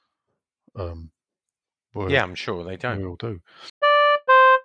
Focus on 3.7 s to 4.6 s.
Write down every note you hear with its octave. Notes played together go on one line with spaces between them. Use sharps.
D5
C5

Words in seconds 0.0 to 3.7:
Um, well, Yeah, I'm sure they don't. we all do.